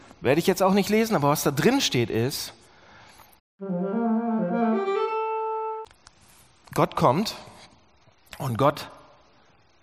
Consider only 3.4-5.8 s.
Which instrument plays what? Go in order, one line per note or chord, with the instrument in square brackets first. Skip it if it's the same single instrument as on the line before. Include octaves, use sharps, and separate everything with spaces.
[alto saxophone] G3
F3
G3
A#3
A3
A#3
A3
F3
A#3
A3
G4
G4
A4
A4